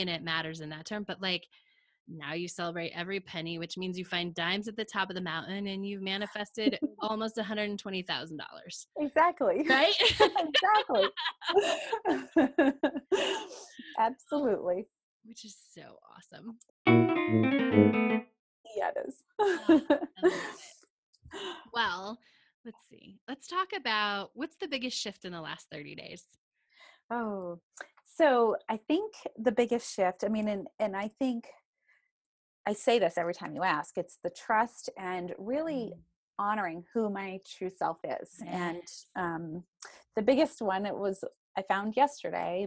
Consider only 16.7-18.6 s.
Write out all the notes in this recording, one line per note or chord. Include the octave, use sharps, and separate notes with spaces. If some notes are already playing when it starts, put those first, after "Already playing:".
A#2 E4 F#4
E4
D#4 F4
A2
C4
C#4
A#3 C4
G#2 A3 B3
A3 B3
A3